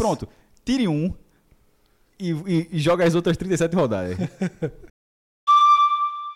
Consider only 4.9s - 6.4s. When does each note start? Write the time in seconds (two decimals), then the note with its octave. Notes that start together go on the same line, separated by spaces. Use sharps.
5.48 D6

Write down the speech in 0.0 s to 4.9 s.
Pronto. Tire um e, e- e joga as outras 37 rodadas.